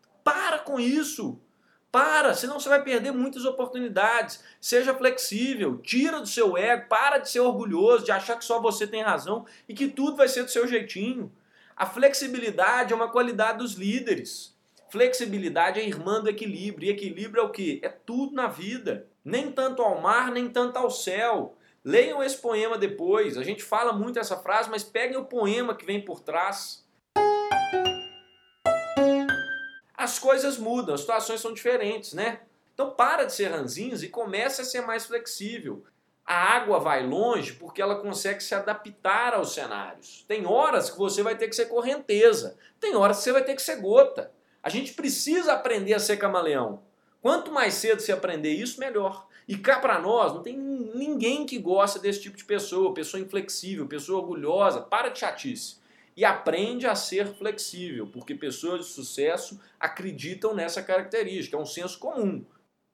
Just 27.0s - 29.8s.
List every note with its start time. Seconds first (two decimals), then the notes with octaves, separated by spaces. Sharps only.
27.16 G#4
27.51 G5
27.73 F#4
27.85 F7
28.66 E5
28.97 C#4
29.29 G6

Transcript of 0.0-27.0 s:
Para com isso. Para, senão você vai perder muitas oportunidades. Seja flexível, tira do seu ego, para de ser orgulhoso, de achar que só você tem razão e que tudo vai ser do seu jeitinho. A flexibilidade é uma qualidade dos líderes. Flexibilidade é irmã do equilíbrio. E equilíbrio é o que? É tudo na vida. Nem tanto ao mar, nem tanto ao céu. Leiam esse poema depois. A gente fala muito essa frase, mas peguem o poema que vem por trás.